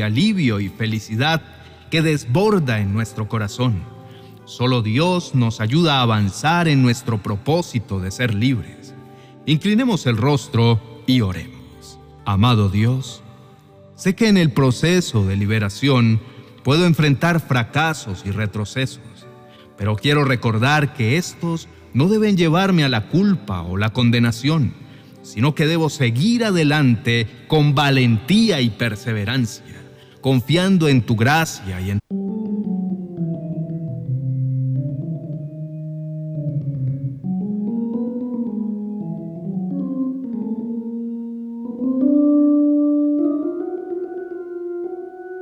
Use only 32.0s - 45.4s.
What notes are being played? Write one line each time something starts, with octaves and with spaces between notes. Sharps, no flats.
G3
A3
G#3
F#3
F3
E3
D#3
E3
E3
B2
C3
D3
D#3
E3
D#3
D3
D#3
D3
C#3
C#3
C3
C#3
F#3
G#3
A#3
B3
B3
A#3
G#3
E3
E3
F3
G3
F#3
C#4
C4
A#3
G#3
A3
A#3
B3
B3
C4
D4
E4
D#4
F4
F#4
F#4
F4
F#4
F#4
F4
F#4